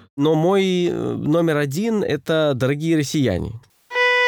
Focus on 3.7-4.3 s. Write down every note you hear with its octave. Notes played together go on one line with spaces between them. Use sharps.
B4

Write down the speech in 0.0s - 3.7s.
Но мой э, номер один— это «Дорогие россияне».